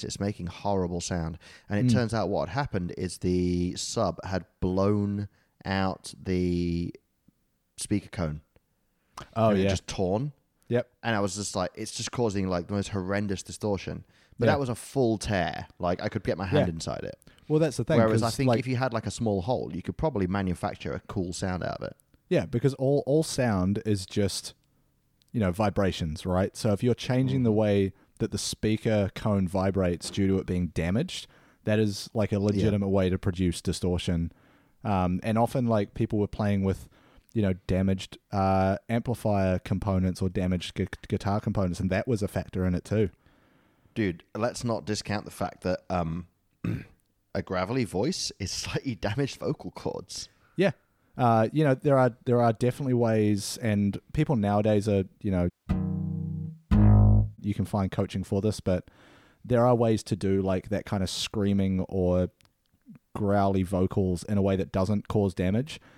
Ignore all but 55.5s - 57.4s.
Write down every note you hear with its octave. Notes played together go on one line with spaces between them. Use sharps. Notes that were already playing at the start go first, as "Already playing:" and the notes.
F#2 D#3
G#1 G#2